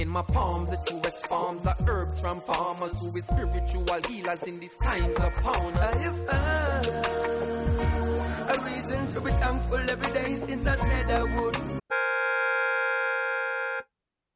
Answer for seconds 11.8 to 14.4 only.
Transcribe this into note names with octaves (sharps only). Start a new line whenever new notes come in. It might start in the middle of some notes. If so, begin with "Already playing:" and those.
A#4 C5 G#5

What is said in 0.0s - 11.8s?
In my palms, the truest palms are herbs from farmers who is spiritual healers in these times upon us. I have found a reason to be thankful every day since I said I would.